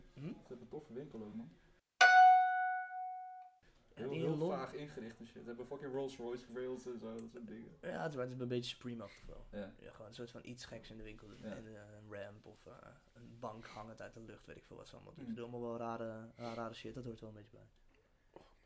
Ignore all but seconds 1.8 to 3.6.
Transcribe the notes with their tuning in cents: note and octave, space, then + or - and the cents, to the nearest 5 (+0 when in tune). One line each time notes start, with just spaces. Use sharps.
F#5 +0